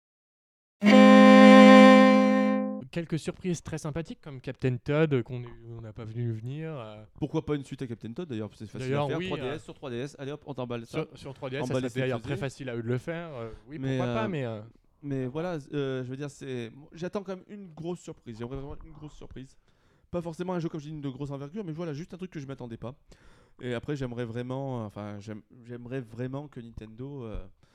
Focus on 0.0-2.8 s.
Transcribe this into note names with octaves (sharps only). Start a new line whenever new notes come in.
G#3 C4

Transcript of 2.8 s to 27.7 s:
quelques surprises très sympathiques comme Captain Todd euh, qu'on on n'a pas vu venir. euh. pourquoi pas une suite à Captain Todd d'ailleurs, c'est facile à faire. oui, 3DS euh, sur 3DS, allez hop, on t'emballe ça. Sur, sur 3DS, En ça bas, serait les d'ailleurs très facile à eux de le faire. euh, oui, Mais, pourquoi pas, euh, mais euh, Mais voilà, je veux dire, c'est. J'attends quand même une grosse surprise. J'aimerais vraiment une grosse surprise. Pas forcément un jeu comme je dis de grosse envergure, mais voilà, juste un truc que je m'attendais pas. Et après, j'aimerais vraiment, enfin, j'aime- j'aimerais vraiment que Nintendo,